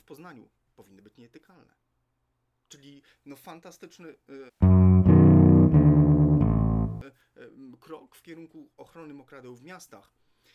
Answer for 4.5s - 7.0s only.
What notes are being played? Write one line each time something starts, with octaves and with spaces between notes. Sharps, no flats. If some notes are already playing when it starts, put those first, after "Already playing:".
F#2
F#2 B2 D#3
D#2 D3
A1